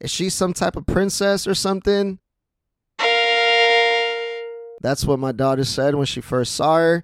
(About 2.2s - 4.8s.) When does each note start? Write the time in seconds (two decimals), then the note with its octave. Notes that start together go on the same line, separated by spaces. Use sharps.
2.99 A#4 F5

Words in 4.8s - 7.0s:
That's what my daughter said when she first saw her.